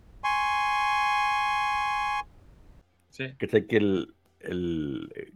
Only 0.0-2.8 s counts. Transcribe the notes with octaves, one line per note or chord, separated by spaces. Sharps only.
G#5 C6 C#6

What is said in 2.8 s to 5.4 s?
sí, ¿Cachai? Que el, el-